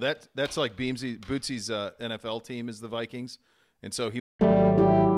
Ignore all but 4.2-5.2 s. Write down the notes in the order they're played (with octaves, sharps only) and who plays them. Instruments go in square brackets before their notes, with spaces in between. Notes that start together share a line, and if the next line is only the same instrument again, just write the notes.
[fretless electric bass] G#1 A3 [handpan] F#3 [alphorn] G3
[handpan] E4 [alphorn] G4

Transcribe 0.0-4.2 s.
that that's like Beamsy Bootsy's uh, NFL team is the Vikings, and so he